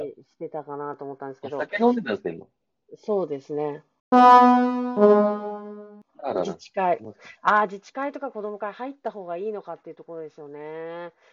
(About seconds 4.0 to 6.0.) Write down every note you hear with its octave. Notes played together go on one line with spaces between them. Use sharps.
B3
G#3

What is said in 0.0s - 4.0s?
してたかなと思ったんですけど、酒飲んでたんですね、今。そうですね。